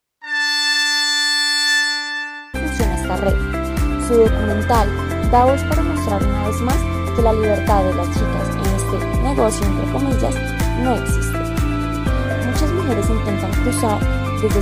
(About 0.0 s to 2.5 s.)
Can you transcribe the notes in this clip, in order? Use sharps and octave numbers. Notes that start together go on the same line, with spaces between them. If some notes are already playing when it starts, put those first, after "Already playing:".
D4 A5